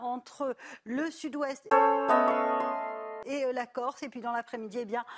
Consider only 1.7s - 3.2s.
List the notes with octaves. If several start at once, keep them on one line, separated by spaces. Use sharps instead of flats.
C#4 A4 C5 C#5
A3 B3 D#5 E6
F5 C#6
C6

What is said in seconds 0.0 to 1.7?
entre le sud-ouest